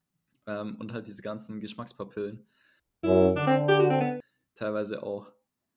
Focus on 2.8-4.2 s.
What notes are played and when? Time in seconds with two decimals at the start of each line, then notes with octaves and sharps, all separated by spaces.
3.04 F#2 E4
3.36 D3 D4
3.47 C4
3.68 G4
3.80 F#4
3.90 C4
4.00 B3